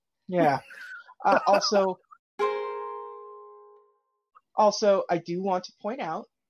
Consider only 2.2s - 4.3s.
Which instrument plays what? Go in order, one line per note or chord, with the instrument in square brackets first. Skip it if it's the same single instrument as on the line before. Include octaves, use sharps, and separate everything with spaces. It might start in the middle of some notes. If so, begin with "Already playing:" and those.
[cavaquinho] G#4 A#4 C5 C6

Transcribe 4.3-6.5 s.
also, I do want to point out,